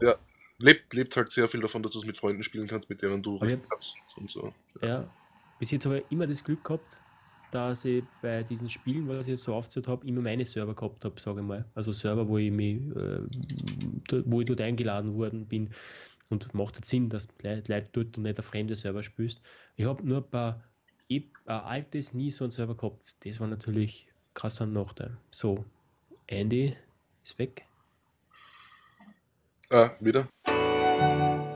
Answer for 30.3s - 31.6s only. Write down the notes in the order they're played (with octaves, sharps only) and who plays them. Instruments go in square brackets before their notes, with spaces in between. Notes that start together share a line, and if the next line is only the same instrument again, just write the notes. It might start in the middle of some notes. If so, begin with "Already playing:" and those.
[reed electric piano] E2 [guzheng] A2 B3 [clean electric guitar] D4 F#4 [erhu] F#5
[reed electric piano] F2 D3